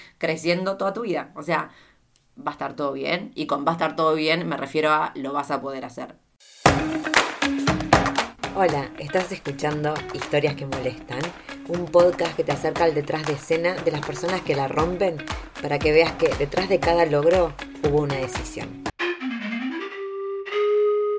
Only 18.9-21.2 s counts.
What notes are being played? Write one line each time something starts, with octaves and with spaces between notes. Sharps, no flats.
F4
C4
A#3
G#3
A#3
C4
E4
G4
G4
G4
G#4